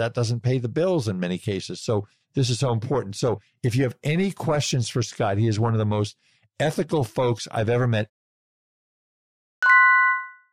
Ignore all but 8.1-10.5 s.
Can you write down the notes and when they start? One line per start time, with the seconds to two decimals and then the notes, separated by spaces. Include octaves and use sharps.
9.62 F#6
9.66 C6
9.70 B6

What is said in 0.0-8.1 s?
that doesn't pay the bills in many cases. So this is so important. So if you have any questions for Scott, he is one of the most ethical folks I've ever met.